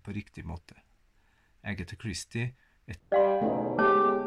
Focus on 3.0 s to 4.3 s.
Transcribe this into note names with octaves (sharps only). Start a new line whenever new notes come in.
G3 D5 F5 C6
E2 G#2 B2 A3 C#4 D#4
G#3 A3 B3 G4 C#5 A5 D6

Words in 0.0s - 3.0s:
på riktig måte. Agatha Christie er